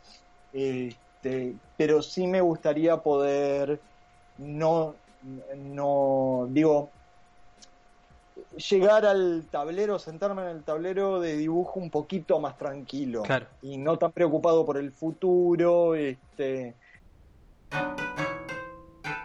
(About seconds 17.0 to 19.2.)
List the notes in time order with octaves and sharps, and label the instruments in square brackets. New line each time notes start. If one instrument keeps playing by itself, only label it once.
[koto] F#3 B3 D4 D#4 B4 D#5
B4
B2 E3 D#4 E4 C#5
C5
A4 B4 F5 G5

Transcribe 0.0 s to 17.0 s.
Este, pero sí me gustaría poder no, no, digo, llegar al tablero, sentarme en el tablero de dibujo un poquito más tranquilo Claro. y no tan preocupado por el futuro, este,